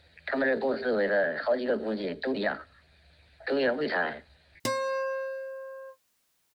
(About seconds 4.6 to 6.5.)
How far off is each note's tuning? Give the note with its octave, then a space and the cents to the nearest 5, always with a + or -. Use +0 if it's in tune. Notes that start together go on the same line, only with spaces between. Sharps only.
C5 +35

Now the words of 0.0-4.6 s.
他们这公司为了好几个工地都一样，都一样，为啥？